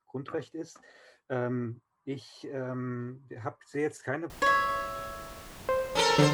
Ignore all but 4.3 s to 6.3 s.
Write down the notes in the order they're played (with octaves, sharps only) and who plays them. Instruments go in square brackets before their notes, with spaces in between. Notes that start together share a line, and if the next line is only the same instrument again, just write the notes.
[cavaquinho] C#5 E5
[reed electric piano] C5
[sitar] C#4 A4 A#4
[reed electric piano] D3 [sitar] F#3 C5